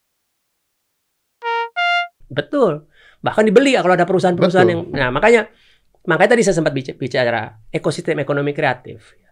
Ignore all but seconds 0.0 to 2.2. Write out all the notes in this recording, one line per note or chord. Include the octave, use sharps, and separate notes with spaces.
A#4
F5